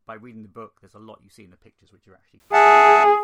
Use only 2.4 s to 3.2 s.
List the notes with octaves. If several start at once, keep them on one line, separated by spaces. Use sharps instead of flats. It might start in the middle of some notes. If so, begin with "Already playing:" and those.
G#4 E5 F#5 A5